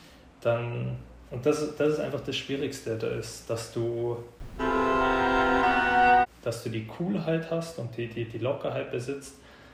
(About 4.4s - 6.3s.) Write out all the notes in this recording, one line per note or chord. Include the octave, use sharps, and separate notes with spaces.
C3 E4 F4 G#4 A4 B4
F#5 G5 A#5
B3 F#4